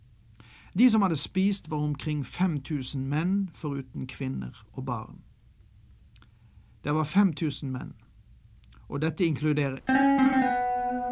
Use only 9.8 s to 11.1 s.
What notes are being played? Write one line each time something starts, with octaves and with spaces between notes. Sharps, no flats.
C4
C#4
C4
C#4
C4
B3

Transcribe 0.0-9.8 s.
De som hadde spist, var omkring 5000 menn, foruten kvinner og barn. Det var 5000 menn, og dette inkluderer